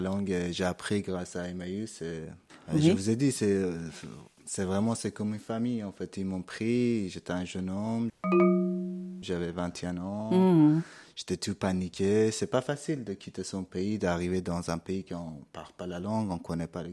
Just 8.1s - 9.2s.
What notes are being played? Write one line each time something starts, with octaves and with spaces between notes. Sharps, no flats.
F#3
F4
F#3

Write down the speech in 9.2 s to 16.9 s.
j'avais 21 ans. Hmm. J'étais tout paniqué. C'est pas facile de quitter son pays, d'arriver dans un pays qu'on parle pas la langue, on connaît pas la